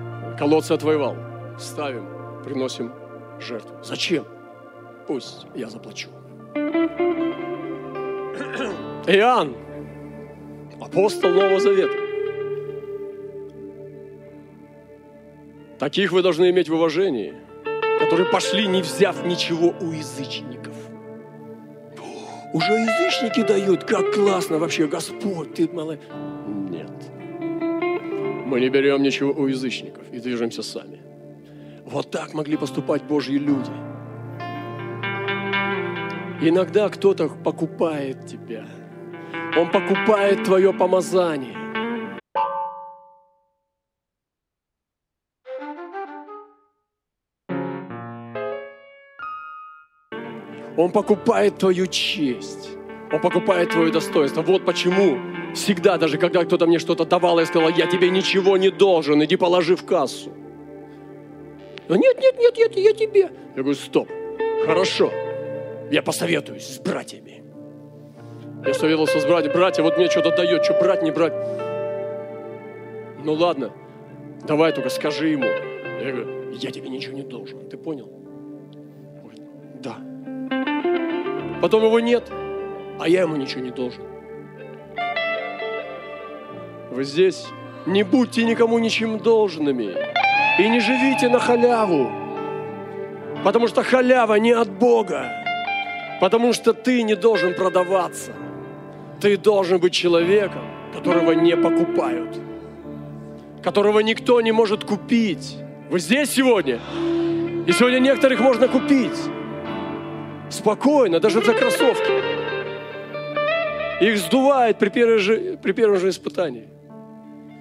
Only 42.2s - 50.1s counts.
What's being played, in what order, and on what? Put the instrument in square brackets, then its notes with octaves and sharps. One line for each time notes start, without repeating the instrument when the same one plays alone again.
[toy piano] C#5 A5 B5 C6 D6
[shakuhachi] C5
D4
F4
G4
D4
G#4
[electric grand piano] C#3 F3 F#3 C#4
A#2
G#4 C5 E5
C#5
D#6 F6